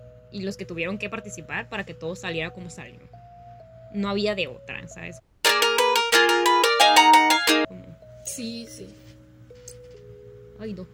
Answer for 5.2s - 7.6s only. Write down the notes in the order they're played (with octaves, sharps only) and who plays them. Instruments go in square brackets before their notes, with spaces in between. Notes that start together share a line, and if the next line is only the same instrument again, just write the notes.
[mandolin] A#3 F4 G#4 A#4 D5
A#4
B4
A#4
A#3 F4 G#4 A#4
A#4
B4
A#4 D5
A#3 D#4 G#4 F5 G#5
F#5 A#5
F#5 A#5
F5 G#5
A#3 D#4 G#4